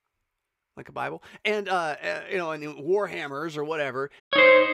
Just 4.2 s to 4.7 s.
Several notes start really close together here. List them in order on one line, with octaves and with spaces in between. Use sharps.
C#5 D#4 C5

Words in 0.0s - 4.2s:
like a Bible, and uh, uh, you know, and warhammers or whatever.